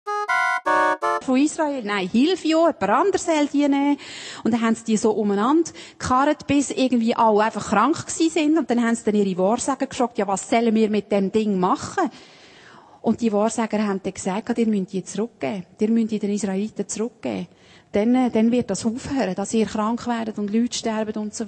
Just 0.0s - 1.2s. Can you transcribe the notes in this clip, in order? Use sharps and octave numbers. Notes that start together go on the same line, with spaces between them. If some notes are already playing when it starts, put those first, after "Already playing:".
G#4
F5 F#5 B5 C6
D#4 F#4 C#5 D5
F4 A4 D5